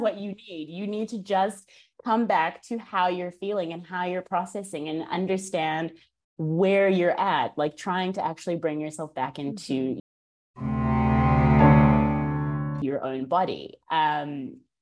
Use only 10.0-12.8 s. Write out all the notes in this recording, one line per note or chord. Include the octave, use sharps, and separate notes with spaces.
D2 C3
D3 C#5 A5